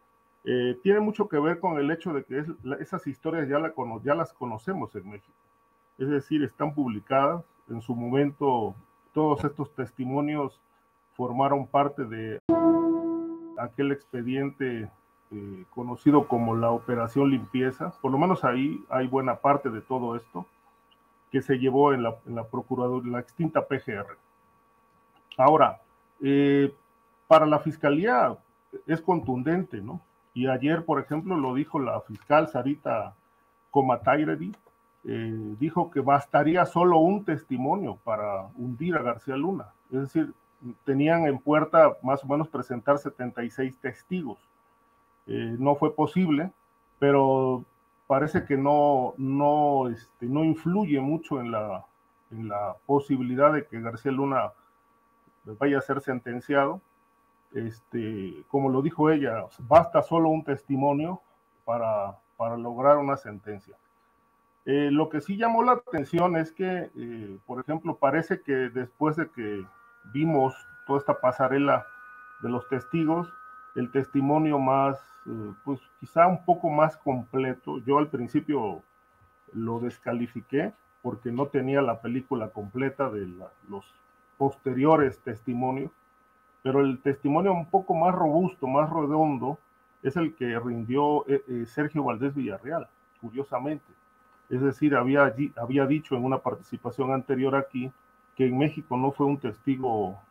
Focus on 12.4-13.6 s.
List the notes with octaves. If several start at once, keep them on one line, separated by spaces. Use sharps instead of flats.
E4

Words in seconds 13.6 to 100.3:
aquel expediente eh, conocido como la Operación Limpieza. Por lo menos ahí hay buena parte de todo esto que se llevó en la, en Procuraduría, la extinta PGR. Ahora, eh, para la fiscalía es contundente, ¿no? Y ayer, por ejemplo, lo dijo la fiscal Sarita Comatairedi, eh, dijo que bastaría solo un testimonio para hundir a García Luna. Es decir, tenían en puerta más o menos presentar 76 testigos. Eh, no fue posible, pero parece que no, no, este, no influye mucho en la, en la posibilidad de que García Luna vaya a ser sentenciado este, como lo dijo ella, basta solo un testimonio para para lograr una sentencia. Eh, lo que sí llamó la atención es que, eh, por ejemplo, parece que después de que vimos toda esta pasarela de los testigos, el testimonio más, eh, pues quizá un poco más completo, yo al principio lo descalifiqué porque no tenía la película completa de los posteriores testimonios, pero el testimonio un poco más robusto, más redondo, es el que rindió Sergio Valdés Villarreal, curiosamente es decir, había, había dicho en una participación anterior aquí que en México no fue un testigo